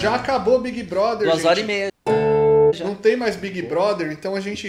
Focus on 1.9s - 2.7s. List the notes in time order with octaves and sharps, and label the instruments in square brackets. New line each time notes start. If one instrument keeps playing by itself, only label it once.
[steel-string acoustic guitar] D2 D3 A4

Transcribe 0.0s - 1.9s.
já acabou Big Brother. Duas gente. horas e meia